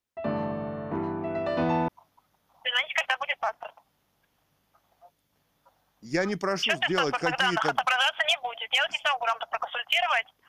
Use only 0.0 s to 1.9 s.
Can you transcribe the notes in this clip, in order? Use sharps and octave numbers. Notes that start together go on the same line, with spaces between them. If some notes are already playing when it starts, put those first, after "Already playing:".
E5
A1 G2 D3 A3 D5
G2 E3 G3 B3
E5
E5
D5
E2 E3 B3 E5
A5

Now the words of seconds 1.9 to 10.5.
Перезвоните, когда будет паспорт. Я не прошу Счет сделать какие-то... отображаться не будет. Я вот не смогу грамотно проконсультировать